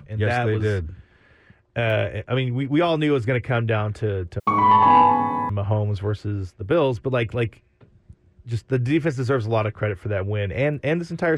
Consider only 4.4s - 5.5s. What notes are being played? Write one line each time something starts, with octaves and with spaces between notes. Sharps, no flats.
G#2 C#6
B5
A5
B3 G#5 B5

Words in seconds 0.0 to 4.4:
and yes, that they was, did. Uh, I mean, we, we all knew it was going to come down to to